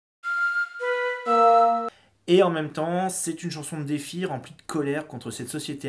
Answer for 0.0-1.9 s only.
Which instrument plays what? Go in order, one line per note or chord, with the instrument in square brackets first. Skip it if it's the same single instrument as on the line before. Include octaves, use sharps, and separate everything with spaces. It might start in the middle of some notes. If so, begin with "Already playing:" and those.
[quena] F6
B4
[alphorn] A#3 [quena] E6